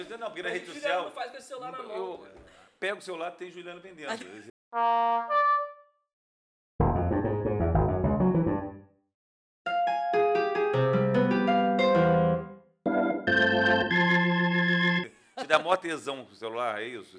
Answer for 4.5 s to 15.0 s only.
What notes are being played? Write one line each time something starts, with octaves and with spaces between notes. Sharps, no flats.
A#3
D5
D#1
F2
G2
G#2
G#2
E2
G#1
F#2
C#2
F#3
E3
G2
F5
G#5
G#4
G4
G#4
C3
G3
B3
G4
F5
C5
E2
G3 B3 D4 E4 F5
G2 A3 C4 F4 A5 G6
F3 A5 C6 G#6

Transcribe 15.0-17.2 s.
Te dá mó tesão com o celular, é isso?